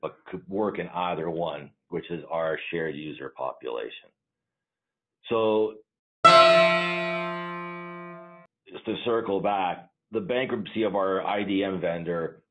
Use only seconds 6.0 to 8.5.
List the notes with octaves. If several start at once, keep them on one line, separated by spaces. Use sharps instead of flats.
F3 E5